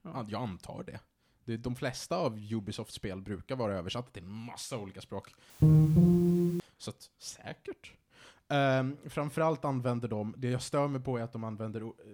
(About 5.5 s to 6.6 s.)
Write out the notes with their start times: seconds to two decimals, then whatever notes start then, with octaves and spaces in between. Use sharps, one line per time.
5.62 D#3
5.96 F3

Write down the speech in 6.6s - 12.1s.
Så att, säkert. Um, framförallt använder de, det jag stör mig på är att de använder uh,